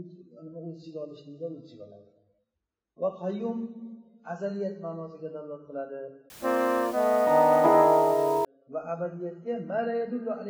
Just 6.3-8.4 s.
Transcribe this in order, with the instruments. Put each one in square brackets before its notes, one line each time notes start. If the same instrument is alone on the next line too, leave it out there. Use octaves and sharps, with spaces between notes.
[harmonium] A#3 F4 D5 [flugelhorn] C4
[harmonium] A3 [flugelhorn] B3 [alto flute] D#5
[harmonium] D#3 D4 [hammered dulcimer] A#5
[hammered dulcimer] E4 G#4 A#4
[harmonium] D3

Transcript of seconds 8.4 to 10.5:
va abadiyatga